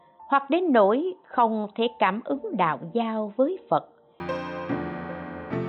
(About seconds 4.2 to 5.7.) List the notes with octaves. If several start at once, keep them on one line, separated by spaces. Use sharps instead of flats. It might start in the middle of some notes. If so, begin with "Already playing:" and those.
Already playing: F2 D3 F3
C5
E2 D3 F3 A3
C5
C3 F3 A3